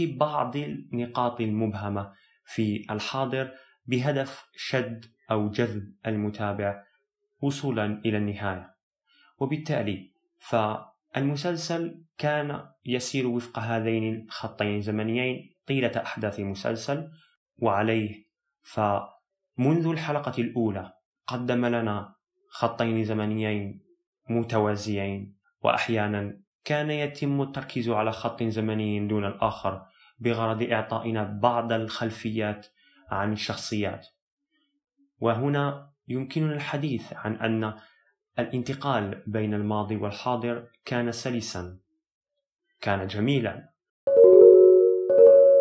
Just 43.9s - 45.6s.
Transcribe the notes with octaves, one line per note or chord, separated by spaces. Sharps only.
C#5
A#4
F#4
G#4
A#4
C#5
A#4
C#5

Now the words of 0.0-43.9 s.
بعض النقاط المبهمة في الحاضر بهدف شد أو جذب المتابع وصولا إلى النهاية. وبالتالي فالمسلسل كان يسير وفق هذين الخطين الزمنيين طيلة أحداث المسلسل وعليه فمنذ الحلقة الأولى قدم لنا خطين زمنيين متوازيين وأحيانا كان يتم التركيز على خط زمني دون الآخر بغرض إعطائنا بعض الخلفيات عن الشخصيات. وهنا يمكننا الحديث عن أن الانتقال بين الماضي والحاضر كان سلسا كان جميلا